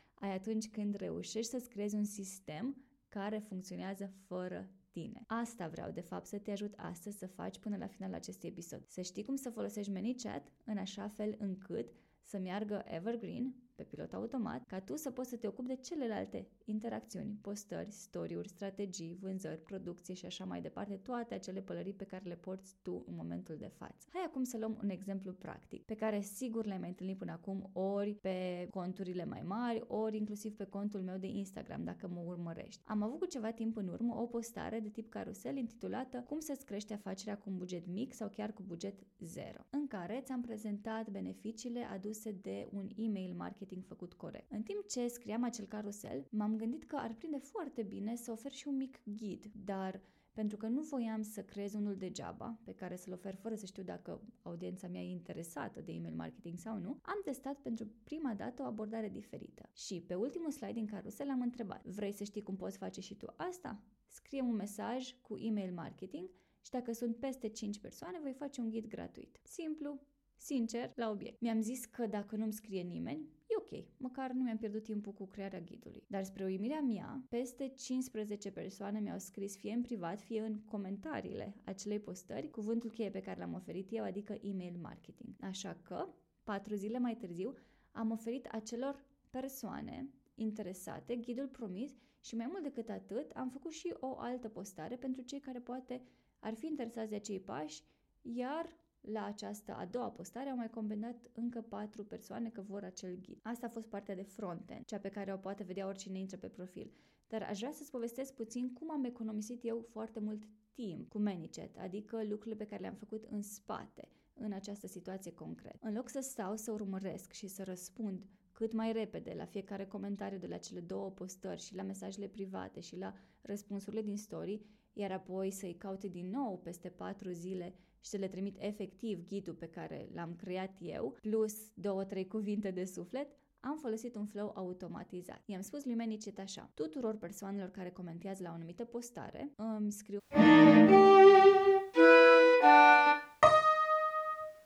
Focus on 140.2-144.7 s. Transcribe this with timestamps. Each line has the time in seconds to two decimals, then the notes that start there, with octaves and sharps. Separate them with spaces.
140.35 E3 A3 A#3 D4 D#4
140.88 G4
141.96 E4 B4
142.62 D4 F#5
143.43 D#5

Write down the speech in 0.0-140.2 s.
ai atunci când reușești să-ți creezi un sistem care funcționează fără tine. Asta vreau, de fapt, să te ajut astăzi să faci până la finalul acestui episod. Să știi cum să folosești ManyChat în așa fel încât să meargă evergreen, pe pilot automat, ca tu să poți să te ocupi de celelalte interacțiuni, postări, story-uri, strategii, vânzări, producție și așa mai departe, toate acele pălării pe care le porți tu în momentul de față. Hai acum să luăm un exemplu practic, pe care sigur l-ai mai întâlnit până acum ori pe conturile mai mari, ori inclusiv pe contul meu de Instagram, dacă mă urmărești. Am avut cu ceva timp în urmă o postare de tip carusel intitulată Cum să-ți crești afacerea cu un buget mic sau chiar cu buget zero, în care ți-am prezentat beneficiile aduse de un email marketing făcut corect. În timp ce scriam acel carusel, m-am am gândit că ar prinde foarte bine să ofer și un mic ghid, dar pentru că nu voiam să creez unul degeaba, pe care să-l ofer fără să știu dacă audiența mea e interesată de email marketing sau nu, am testat pentru prima dată o abordare diferită. Și pe ultimul slide din carusel am întrebat, vrei să știi cum poți face și tu asta? Scrie un mesaj cu email marketing și dacă sunt peste 5 persoane, voi face un ghid gratuit. Simplu, sincer, la obiect. Mi-am zis că dacă nu-mi scrie nimeni, e ok, măcar nu mi-am pierdut timpul cu crearea ghidului. Dar spre uimirea mea, peste 15 persoane mi-au scris fie în privat, fie în comentariile acelei postări cuvântul cheie pe care l-am oferit eu, adică email marketing. Așa că, patru zile mai târziu, am oferit acelor persoane interesate ghidul promis și mai mult decât atât, am făcut și o altă postare pentru cei care poate ar fi interesați de acei pași, iar la această a doua postare au mai combinat încă patru persoane că vor acel ghid. Asta a fost partea de frontend, cea pe care o poate vedea oricine intră pe profil. Dar aș vrea să-ți povestesc puțin cum am economisit eu foarte mult timp cu ManyChat, adică lucrurile pe care le-am făcut în spate, în această situație concretă. În loc să stau să urmăresc și să răspund cât mai repede la fiecare comentariu de la cele două postări și la mesajele private și la răspunsurile din story, iar apoi să-i caute din nou peste patru zile și să le trimit efectiv ghidul pe care l-am creat eu, plus două, trei cuvinte de suflet, am folosit un flow automatizat. I-am spus lui Manicet așa, tuturor persoanelor care comentează la o anumită postare, îmi scriu